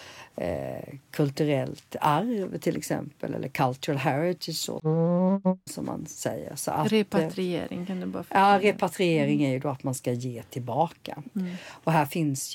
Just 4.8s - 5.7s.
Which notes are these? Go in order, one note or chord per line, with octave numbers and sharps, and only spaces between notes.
D#3
E3
F3
F#3
G3
F#3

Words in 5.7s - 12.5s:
som man säger. Så att, eh, Repatriering kan du bara Ja, repatriering är ju då att man ska ge tillbaka. Mm. Och här finns